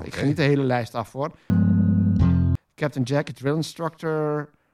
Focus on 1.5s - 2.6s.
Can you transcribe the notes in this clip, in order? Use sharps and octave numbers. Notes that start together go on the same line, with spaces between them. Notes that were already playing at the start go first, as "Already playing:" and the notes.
Already playing: G2 F3 G#3 B3
F2 C3 F3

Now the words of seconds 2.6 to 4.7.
Captain Jack, Drill Instructor.